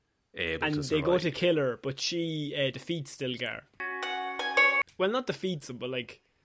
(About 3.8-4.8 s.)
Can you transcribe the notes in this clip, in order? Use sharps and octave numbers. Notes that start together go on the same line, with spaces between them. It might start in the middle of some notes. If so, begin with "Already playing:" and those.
Already playing: C#4 F#4
F#5
G#5
C#5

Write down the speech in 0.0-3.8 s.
able And to." they go to kill her, but she uh, defeats Stilgar.